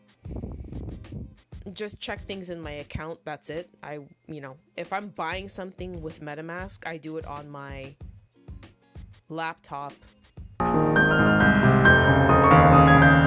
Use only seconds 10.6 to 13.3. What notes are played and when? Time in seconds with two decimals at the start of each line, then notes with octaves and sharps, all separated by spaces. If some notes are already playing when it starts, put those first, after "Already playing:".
Already playing: A#1 D#6
10.74 D#3
10.96 G#1 G6
11.11 F6
11.19 G#2
11.26 F6
11.40 C2 G6
11.63 C3
11.85 F1 G6
12.07 C#3
12.29 F1 D#6
12.44 C#6
12.51 D#2
12.73 C#3 D#6
12.87 G#6
12.95 C#3
13.02 G6